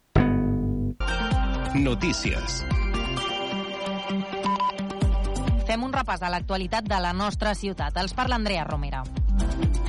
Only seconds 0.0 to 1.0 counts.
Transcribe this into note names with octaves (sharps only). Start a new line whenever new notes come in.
G1 G#2 B3